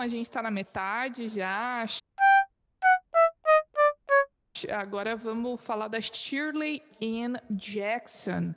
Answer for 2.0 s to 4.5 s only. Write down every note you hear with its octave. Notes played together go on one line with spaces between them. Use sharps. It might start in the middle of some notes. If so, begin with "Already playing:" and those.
G5
F#5
E5
D#5
D5
C#5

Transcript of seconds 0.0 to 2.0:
A gente está na metade já.